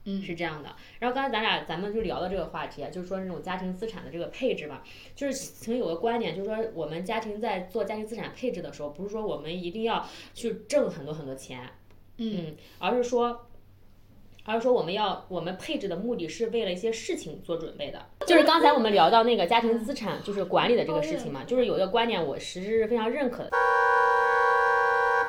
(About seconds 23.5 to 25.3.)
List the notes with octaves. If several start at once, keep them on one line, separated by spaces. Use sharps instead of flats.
A#4 B4 C#5 G5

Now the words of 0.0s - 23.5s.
是这样的。然后刚才咱俩咱们就聊到这个话题啊，就是说那种家庭资产的这个配置吧，就是曾经有个观点，就是说我们家庭在做家庭资产配置的时候，不是说我们一定要去挣很多很多钱，嗯，而是说。而是说我们要我们配置的目的是为了一些事情做准备的。就是刚才我们聊到那个家庭资产就是管理的这个事情嘛，就是有一个观点我实是非常认可的。